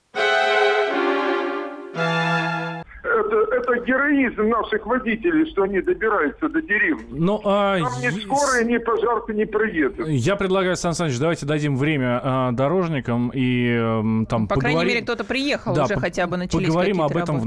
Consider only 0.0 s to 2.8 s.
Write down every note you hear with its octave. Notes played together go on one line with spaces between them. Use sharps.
G#4 A4 C5 E5 F#5 G5
C#4 D4 F4 G4
E3 F5 G#5 A5